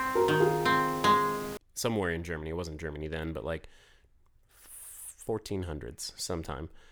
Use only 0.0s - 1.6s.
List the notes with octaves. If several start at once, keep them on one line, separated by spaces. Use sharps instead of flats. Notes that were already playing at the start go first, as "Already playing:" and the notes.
Already playing: C4
F#4 A#4
D#3
F4 G#4
C4
G#3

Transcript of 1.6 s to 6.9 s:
somewhere in Germany. It wasn't Germany then, but like 1400s sometime,